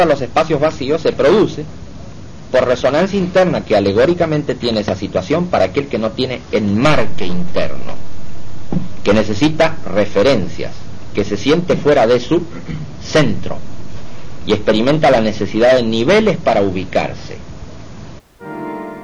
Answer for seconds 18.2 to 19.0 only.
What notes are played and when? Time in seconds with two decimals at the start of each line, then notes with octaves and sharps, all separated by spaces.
18.41 D3 D#3 G3 A3 A#3 F4 A#4